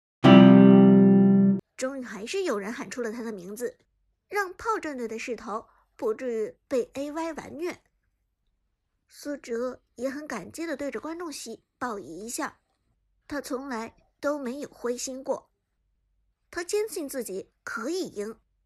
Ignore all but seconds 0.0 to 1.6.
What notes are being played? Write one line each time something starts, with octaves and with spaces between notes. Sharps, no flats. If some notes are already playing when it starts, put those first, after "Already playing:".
C3 F3 G3 E4 G4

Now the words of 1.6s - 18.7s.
终于还是有人喊出了他的名字，让炮战队的势头不至于被 A.Y 完虐。苏哲也很感激的对着观众席报以一笑，他从来都没有灰心过，他坚信自己可以赢，